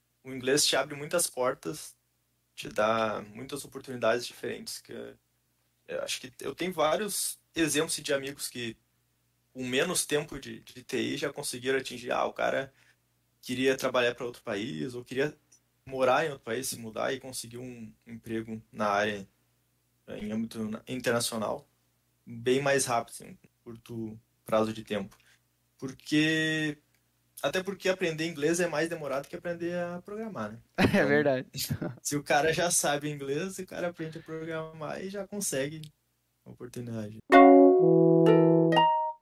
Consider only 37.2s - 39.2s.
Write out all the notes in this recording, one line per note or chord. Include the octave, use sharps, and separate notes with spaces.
C#4 F#4 B4 D#5 F5
E3
A4 A#4
D#5 A#5